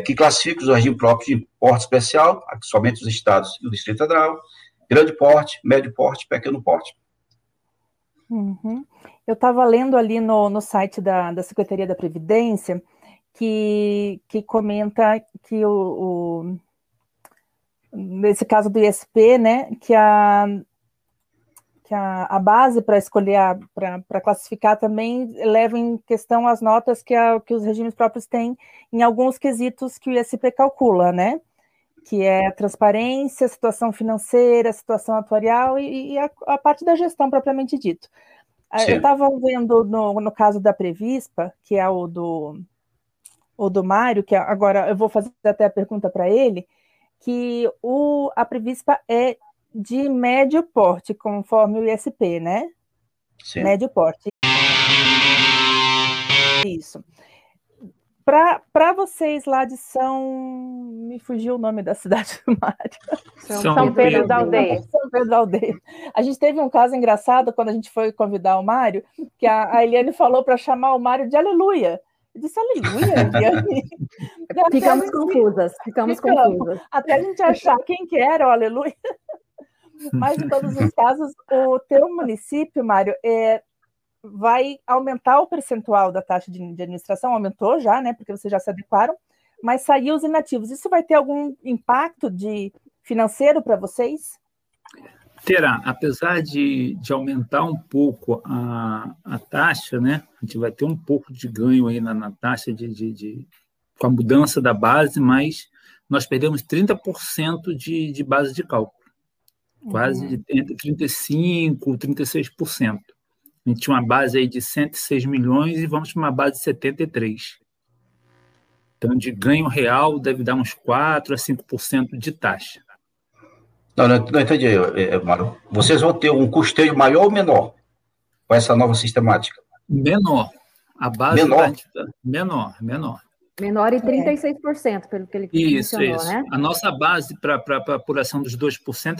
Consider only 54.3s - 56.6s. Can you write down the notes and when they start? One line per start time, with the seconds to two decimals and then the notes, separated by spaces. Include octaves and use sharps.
54.44 C3
54.56 C#3
54.71 C3
54.90 C#3
55.05 C3
55.21 C#3
55.37 C3
56.30 C#3